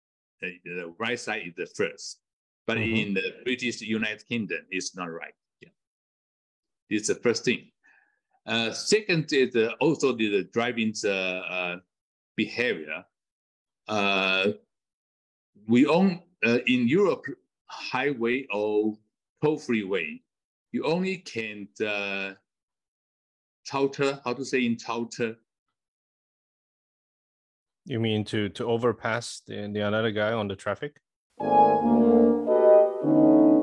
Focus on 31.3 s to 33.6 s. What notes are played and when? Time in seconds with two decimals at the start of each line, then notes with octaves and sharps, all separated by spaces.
31.41 G#1 A3 A#3 C4 D5 G#5
31.83 D2 A#3
32.48 F#4 G4 A4 B4 D#5
33.03 D3 E3 A3 B3 C#4 D#4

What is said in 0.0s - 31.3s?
Uh, the right side is the first, but Mhm. in the British United Kingdom, it's not right. It's the first thing. Uh, second is uh, also the, the driving uh, uh behavior. Uh, we own uh, in Europe highway or toll-free way. You only can uh, how to say in chowter? You mean to to overpass the, the another guy on the traffic?